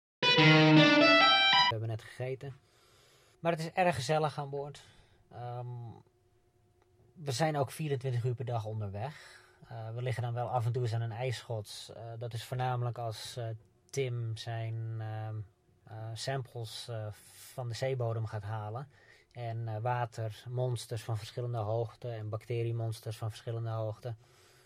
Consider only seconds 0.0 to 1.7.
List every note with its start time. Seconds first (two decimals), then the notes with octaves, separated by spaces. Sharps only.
0.23 B4
0.38 D#3
0.77 D4
1.01 E5
1.21 G5
1.53 B5